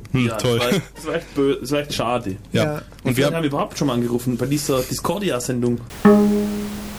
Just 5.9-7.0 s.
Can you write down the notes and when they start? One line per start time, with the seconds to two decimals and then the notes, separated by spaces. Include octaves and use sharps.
6.05 G#3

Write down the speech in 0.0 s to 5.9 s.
Hm, Ja, toll. Das war, echt- das, war echt bö- das war echt schade. Ja. Ja. Und Und wir wir haben überhaupt schon mal angerufen bei dieser Discordia-Sendung.